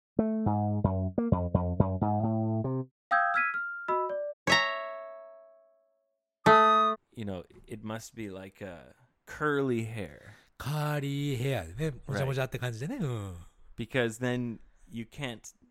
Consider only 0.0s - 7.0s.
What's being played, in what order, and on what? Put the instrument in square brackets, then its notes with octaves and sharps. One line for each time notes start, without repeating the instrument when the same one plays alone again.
[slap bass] A3
G#2
F#2
A#3
F2
F2
F#2
G#2
A2
C3
[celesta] F5 G5 D#6 E6 G6 G#6
E6 F6 G#6 B6 D#7
F6
F#4 D#5 B5 E6
D5
[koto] C#5 E5 A#5
[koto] A3 [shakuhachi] D#6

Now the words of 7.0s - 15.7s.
you know, it must be like a curly hair カーリーヘアでね、もじゃもじゃって感じでね。うん。because then you can't